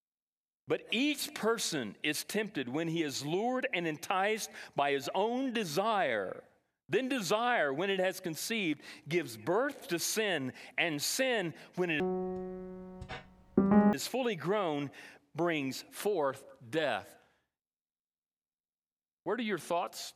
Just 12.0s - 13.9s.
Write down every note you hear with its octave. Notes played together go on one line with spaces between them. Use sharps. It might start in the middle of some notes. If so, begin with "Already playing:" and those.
Already playing: F#3
G3
G#3